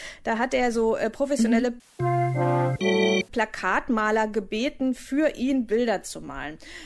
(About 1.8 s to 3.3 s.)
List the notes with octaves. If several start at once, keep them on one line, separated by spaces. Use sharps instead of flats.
C3 F4
F3 C4 D4
A2 F#3 G3 F#4 A4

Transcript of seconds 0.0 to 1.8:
Da hat er so äh, professionelle mhm.